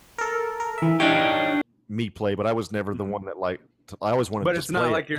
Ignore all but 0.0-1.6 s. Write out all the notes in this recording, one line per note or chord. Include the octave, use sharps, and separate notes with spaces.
A4 A#4
A#4
E3 E5
D4 D#4 G4 C#5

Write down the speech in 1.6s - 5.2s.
me play, but I was never the mm-hmm. one that like. I always wanted. but to it's not play like it.